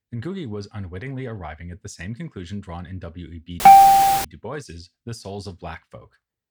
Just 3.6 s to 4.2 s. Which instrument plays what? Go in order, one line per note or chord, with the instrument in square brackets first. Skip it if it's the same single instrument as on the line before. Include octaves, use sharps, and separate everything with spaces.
[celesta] G5